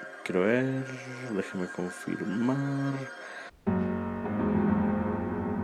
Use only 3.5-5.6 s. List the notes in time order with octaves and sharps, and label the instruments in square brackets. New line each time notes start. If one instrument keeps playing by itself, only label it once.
[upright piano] F#1 F#2
G#1 G#2
E2
F2
F#1 F#2